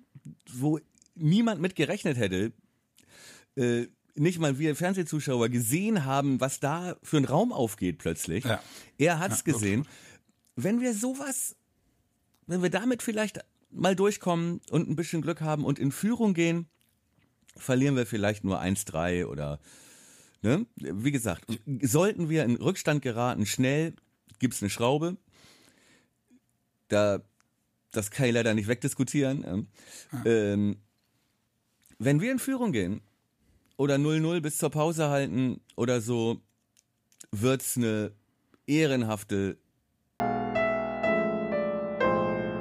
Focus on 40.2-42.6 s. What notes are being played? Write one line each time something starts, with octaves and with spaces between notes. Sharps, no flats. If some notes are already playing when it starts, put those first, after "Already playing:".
Already playing: B1 B2 G#3 F5
E5
A1 A2 F3 G#3 E5
D5
B1 A2 F3 G#3 C5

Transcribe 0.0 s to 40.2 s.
wo niemand mit gerechnet hätte. Äh, nicht mal wir Fernsehzuschauer gesehen haben, was da für ein Raum aufgeht plötzlich. Ja. Er hat's ja, gesehen. Wirklich. Wenn wir sowas, wenn wir damit vielleicht mal durchkommen und ein bisschen Glück haben und in Führung gehen, verlieren wir vielleicht nur 1-3 oder ne? Wie gesagt, sollten wir in Rückstand geraten, schnell gibt's eine Schraube. Da, das kann ich leider nicht wegdiskutieren. Ah. Ähm, wenn wir in Führung gehen oder 0-0 bis zur Pause halten oder so, wird's eine ehrenhafte,